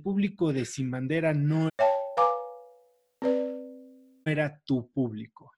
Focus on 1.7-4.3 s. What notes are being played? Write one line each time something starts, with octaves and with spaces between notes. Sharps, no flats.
C#5 E5 G5 A5
B4 F5 G#5 A#5 D6
C4 B4 D5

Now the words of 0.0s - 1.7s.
público de Sin Bandera no